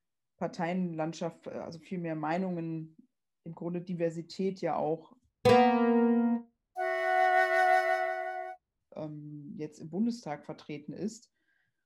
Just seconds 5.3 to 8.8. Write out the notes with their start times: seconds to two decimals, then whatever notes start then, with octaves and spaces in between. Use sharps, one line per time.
5.45 A#3 B3
6.76 F#4 E5 F#5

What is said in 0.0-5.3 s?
Parteienlandschaft, äh, also viel mehr Meinungen, im Grunde Diversität ja auch